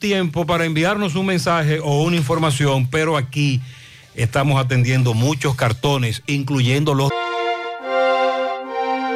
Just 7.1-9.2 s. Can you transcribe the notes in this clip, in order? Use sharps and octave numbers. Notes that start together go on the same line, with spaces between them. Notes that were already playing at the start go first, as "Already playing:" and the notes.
Already playing: F4 A#4 F5
C4 G4 C5 F5
C4 A#4 G5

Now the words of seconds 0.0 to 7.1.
tiempo para enviarnos un mensaje o una información, pero aquí estamos atendiendo muchos cartones, incluyendo los